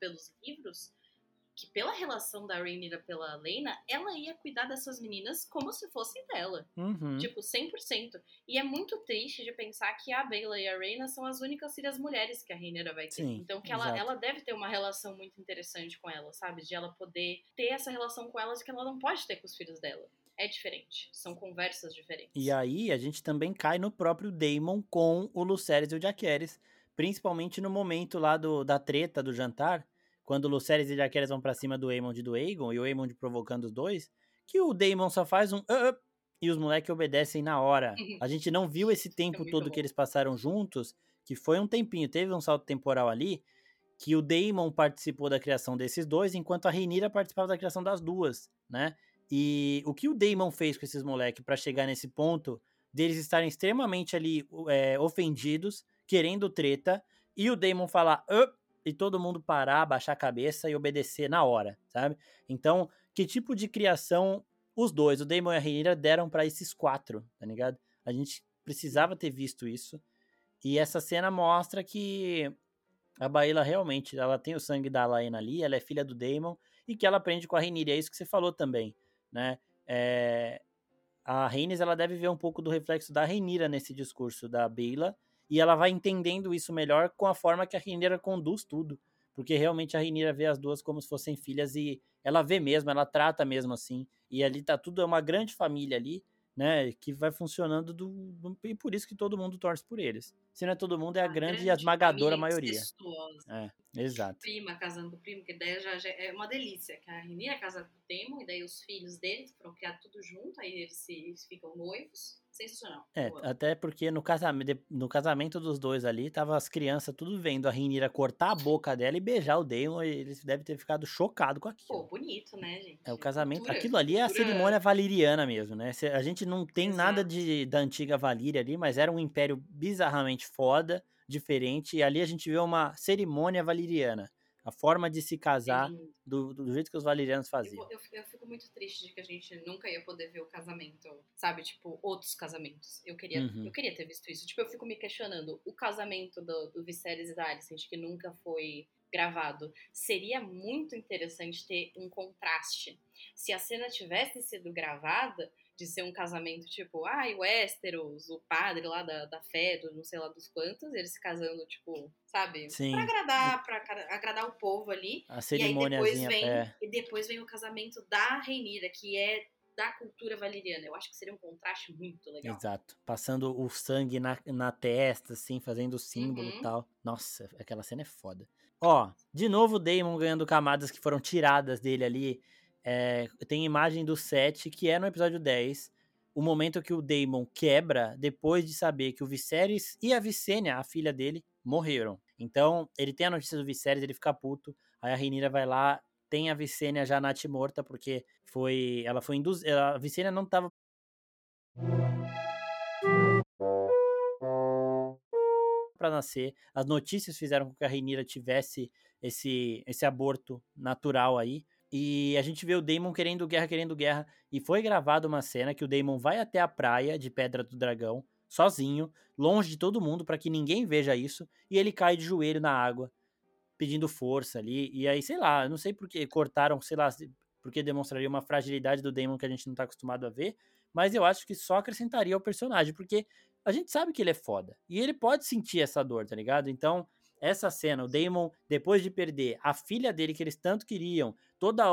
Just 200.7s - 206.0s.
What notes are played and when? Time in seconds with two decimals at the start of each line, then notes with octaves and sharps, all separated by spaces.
201.75 B2 F3 E4
202.17 E5 G#5
203.02 A#2 E3 F#3 G4
203.60 G2
203.87 B4
204.41 C3
205.33 A#4